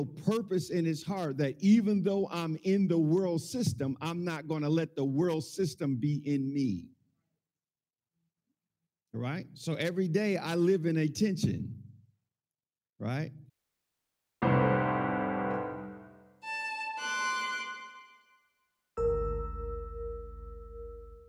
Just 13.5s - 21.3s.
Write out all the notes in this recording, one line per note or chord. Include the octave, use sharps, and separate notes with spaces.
F1 C2 A2 B4 C5
A5
C6 D6 F#6
G#1 D2 A#4 E6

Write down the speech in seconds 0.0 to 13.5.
purpose in his heart that even though I'm in the world system, I'm not going to let the world system be in me right? So every day I live in a tension, right?